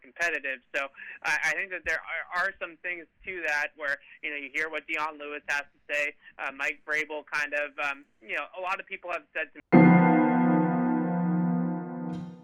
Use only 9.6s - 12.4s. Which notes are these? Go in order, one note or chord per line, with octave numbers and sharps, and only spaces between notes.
D#3 F3 B3 C7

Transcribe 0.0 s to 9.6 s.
competitive. So I, I think that there are, are some things to that where you know you hear what Dion Lewis has to say. Uh, Mike Vrabel kind of, um, you know, a lot of people have said to